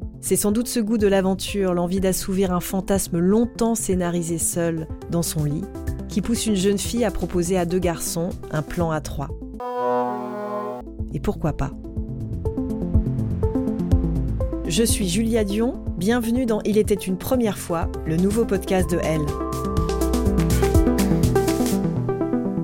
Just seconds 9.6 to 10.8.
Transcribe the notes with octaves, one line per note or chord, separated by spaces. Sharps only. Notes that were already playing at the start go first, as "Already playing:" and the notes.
Already playing: B3
B2
G#3
B2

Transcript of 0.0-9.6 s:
C'est sans doute ce goût de l'aventure, l'envie d'assouvir un fantasme longtemps scénarisé seul dans son lit, qui pousse une jeune fille à proposer à deux garçons un plan à trois.